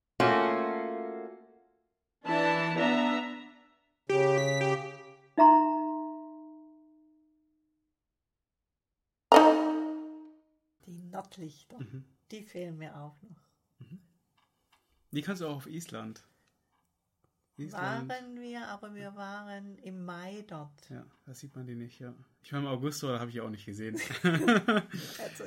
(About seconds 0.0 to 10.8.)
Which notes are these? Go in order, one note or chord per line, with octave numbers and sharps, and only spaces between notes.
A3 A#3 C#4 F4 F#4
E3 D4 E4 A5
B3 D4 E5 A#5
C#3 G4
B6
G4
D#4 E5 A#5 C6
D#4 D#5 A#5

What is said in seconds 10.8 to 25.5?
die Nordlichter. Mhm. Die fehlen mir auch noch. Die kannst du auch auf Island. Island. Waren wir, aber wir waren im Mai dort. Ja, da sieht man die nicht, ja. Ich war im August, aber da habe ich auch nicht gesehen. Also